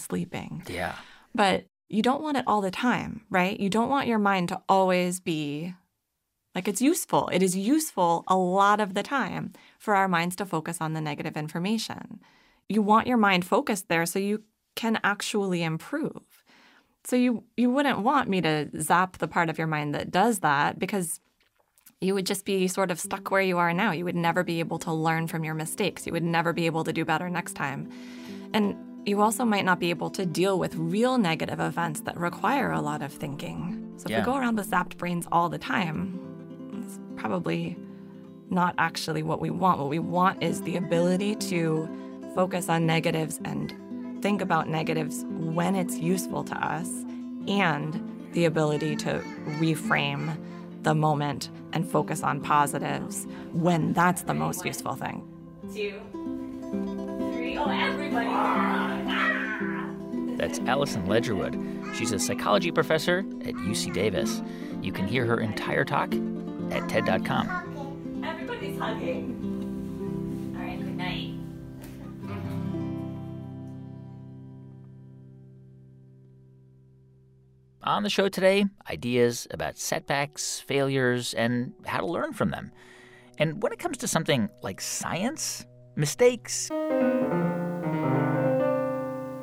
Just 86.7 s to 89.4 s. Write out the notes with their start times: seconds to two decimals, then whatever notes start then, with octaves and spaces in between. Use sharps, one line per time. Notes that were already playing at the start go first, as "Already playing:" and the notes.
Already playing: D#4
86.90 C4
87.01 B3
87.21 D3
87.31 F3
87.42 F3
87.83 D#3
87.93 D#3
88.03 C3
88.13 D3
88.34 C4
88.44 C4
88.60 D4